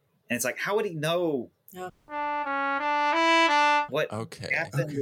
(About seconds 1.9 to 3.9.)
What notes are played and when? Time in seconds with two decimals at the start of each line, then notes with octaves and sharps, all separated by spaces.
2.10 D4
2.45 C#4
2.79 D4
3.13 E4
3.48 D4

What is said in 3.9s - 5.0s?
what Okay. happened Okay.